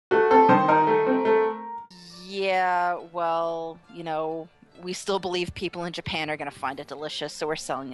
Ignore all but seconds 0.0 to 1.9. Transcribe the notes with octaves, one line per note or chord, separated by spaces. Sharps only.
A3 F#4
C4 A4
D#3 C5
D#4 A#4
A3
C4
A3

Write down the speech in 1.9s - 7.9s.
yeah, well, you know, we still believe people in Japan are going to find it delicious, so we're selling